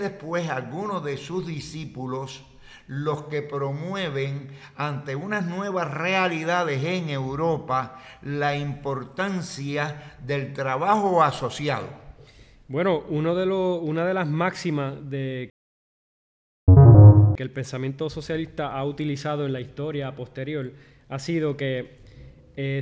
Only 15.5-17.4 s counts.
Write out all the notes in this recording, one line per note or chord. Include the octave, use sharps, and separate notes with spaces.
F#2
C#3
A#2
G#2